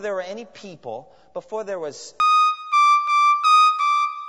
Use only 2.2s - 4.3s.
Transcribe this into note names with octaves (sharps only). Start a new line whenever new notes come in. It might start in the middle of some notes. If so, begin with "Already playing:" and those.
Already playing: D#6
D6
D6
D#6
D6